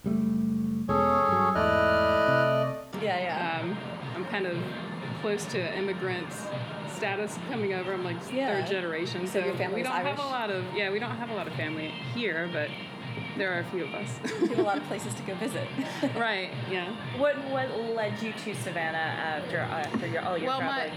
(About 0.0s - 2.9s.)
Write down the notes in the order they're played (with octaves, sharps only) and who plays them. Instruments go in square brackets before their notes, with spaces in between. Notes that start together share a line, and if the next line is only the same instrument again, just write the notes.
[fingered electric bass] F#1 G3 A3
[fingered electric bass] E2 B2 G#3 [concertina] C#4 G#4 A4 [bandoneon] C#5
[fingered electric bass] G2 F#3
[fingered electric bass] E2 G#2 [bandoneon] A3 D5 D#5 [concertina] E4 F6 F#6
[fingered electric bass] C3